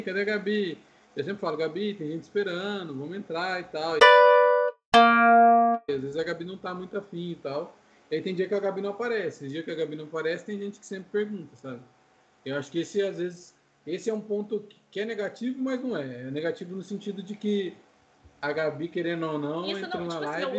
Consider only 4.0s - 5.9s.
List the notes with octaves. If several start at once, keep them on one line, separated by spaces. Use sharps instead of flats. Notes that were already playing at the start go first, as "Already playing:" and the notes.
B4 D5
A#3